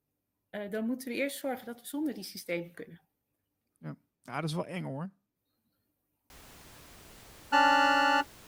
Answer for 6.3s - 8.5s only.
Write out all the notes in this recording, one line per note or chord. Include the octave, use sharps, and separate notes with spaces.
C#4 D4 A5 F6 F#6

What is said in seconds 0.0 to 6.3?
uh, dan moeten we eerst zorgen dat we zonder die systemen kunnen. Ja, ja dat is wel eng hoor.